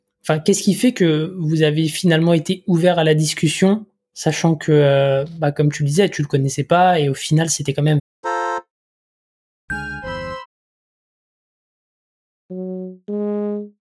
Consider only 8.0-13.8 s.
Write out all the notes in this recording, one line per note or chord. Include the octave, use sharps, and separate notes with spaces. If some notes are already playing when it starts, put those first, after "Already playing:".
F4 A4 C5 A#5
C#2 D3 G#3 G#5 F6 G6
G1 E2 C5 B5 C6 E6
F#3
G#3